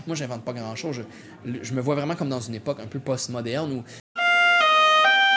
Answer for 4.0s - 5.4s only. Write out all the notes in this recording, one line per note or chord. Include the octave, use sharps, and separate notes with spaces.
F5
D#5
G5